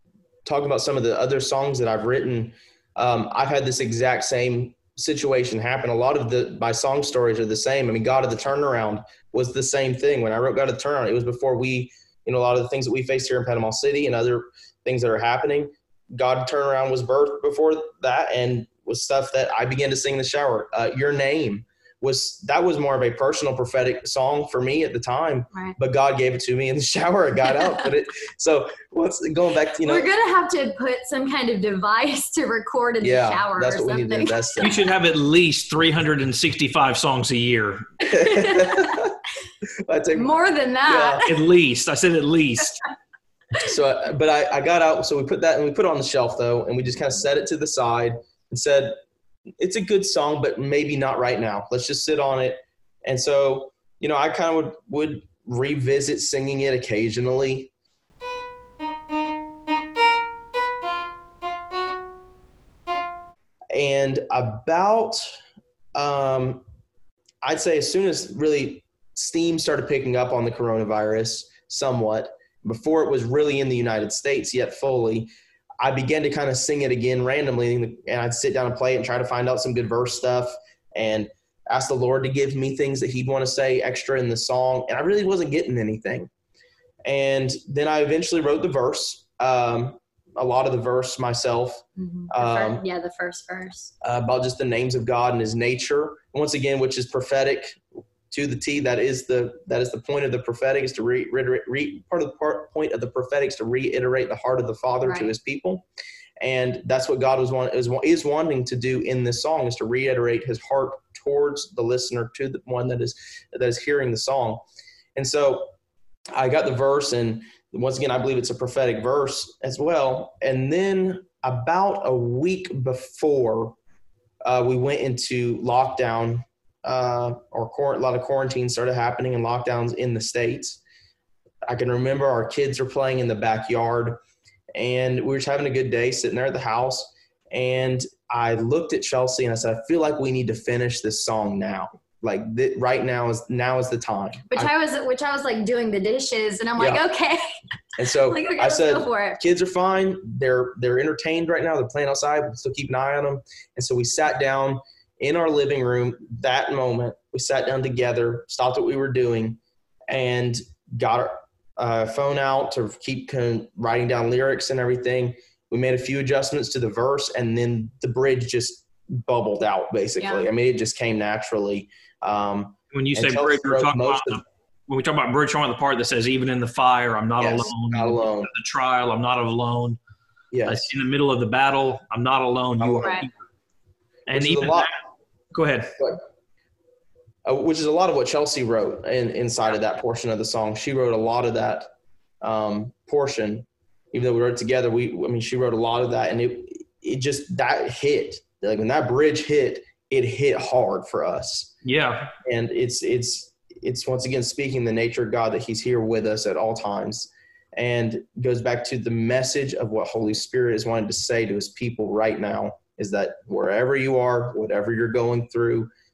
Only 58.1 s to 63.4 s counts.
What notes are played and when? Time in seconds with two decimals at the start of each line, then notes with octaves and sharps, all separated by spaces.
58.21 B4
58.80 D#4
59.09 D#4
59.67 D#4
59.96 A#4
60.54 B4
60.83 F4
61.42 F4
61.71 F#4
62.87 F4